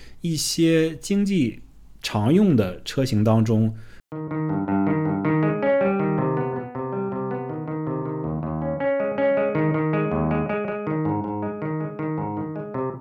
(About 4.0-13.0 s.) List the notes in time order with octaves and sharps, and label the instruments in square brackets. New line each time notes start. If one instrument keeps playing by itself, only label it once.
[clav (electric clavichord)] D#3
D#3
G2
G2
D#3
G2
D#3
G#3
C#4
G3
D#3
C3
B3
B3
C3
G3
C3
B3
D#3
D#3
C3
D#3
D#2
D#2
C#4
C#4
G#3
C#4
G#3
D#3
D#3
G#3
D#2
G#3
G#3
G#3
D#3
G#2
G#2
G#3
D#3
G#3
D#3
G#2
D#3
G#3
C3